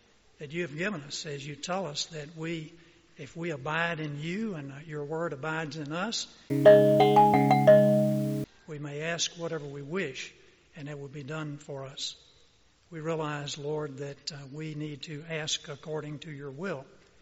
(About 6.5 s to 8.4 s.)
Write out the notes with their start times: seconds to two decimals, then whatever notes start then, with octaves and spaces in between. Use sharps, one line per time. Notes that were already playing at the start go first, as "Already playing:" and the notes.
Already playing: C#3 D#4
6.65 G#3 D#5
7.00 G#3 F#5
7.16 G#5
7.34 C#3 F#5
7.51 F#5
7.67 G#3 D#5